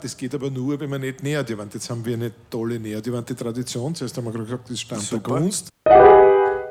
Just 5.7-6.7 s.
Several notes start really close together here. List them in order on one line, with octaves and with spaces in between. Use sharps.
D#5 F#5 G4 B4 G#4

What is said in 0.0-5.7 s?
Das geht aber nur, wenn man nicht neadjuvant. Jetzt haben wir eine tolle neadjuvante Tradition. Zuerst haben wir gesagt, das ist Stand der Kunst.